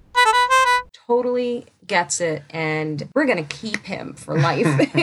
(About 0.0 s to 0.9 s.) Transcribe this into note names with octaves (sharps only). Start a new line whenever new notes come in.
B4
A4
B4
C5
B4